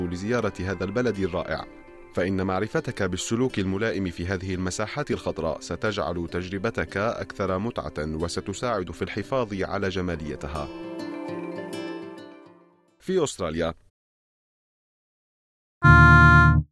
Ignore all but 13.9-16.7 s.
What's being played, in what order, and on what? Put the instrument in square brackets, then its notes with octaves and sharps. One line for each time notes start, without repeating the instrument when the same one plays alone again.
[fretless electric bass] D#2 A#2 D3 [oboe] F4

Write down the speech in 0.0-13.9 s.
لزيارة هذا البلد الرائع فإن معرفتك بالسلوك الملائم في هذه المساحات الخضراء ستجعل تجربتك أكثر متعة وستساعد في الحفاظ على جماليتها. في أستراليا